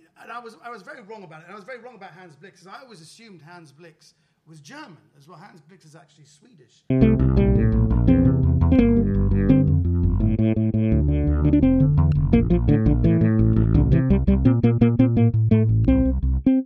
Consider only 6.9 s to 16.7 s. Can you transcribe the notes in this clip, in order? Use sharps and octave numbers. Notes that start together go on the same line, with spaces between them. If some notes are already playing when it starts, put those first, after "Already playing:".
Already playing: C3
C2 A3
C2
A#1 G3
A2
A#1
A#1
E2 C4
C3
E2
E2
C4
G1 A#3
G2
G1
G2
D3 C4
F2
F2
G1
A2
A2
A2
A2
D2
D3
D2
D3
D4
F1 C4
D3
E2
F1
A#1 A#3
A#1 F3
A2 D3
A#1 D3
A2 E3
A2
A1
A1
C2 D3
C3 E3
C2 G3
C2 G3
A#2 C4
A#2 A#3
A#2 A#3
A#2 C4
A2 A#3
A2
A2 A3
A1
C2 C4
C2
C2
C4